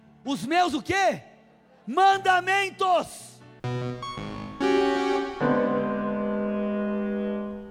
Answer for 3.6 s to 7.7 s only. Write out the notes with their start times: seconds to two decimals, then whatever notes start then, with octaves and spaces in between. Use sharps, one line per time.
3.64 B2
4.03 C#6
4.17 G#1
4.61 C#4 F#4 G4
5.40 G2 D3 G#3 B3 C4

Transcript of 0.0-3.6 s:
Os meus o que? Mandamentos.